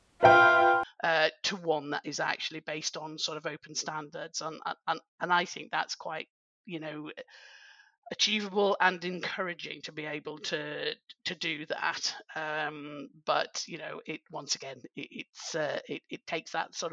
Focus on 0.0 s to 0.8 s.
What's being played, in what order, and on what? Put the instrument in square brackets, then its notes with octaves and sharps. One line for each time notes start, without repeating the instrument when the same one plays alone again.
[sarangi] F4 [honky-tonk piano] B4 E5 G5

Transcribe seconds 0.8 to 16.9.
uh, to one that is actually based on sort of open standards? And, and and I think that's quite you know achievable and encouraging to be able to to do that. Um, but you know it once again it, it's uh, it, it takes that sort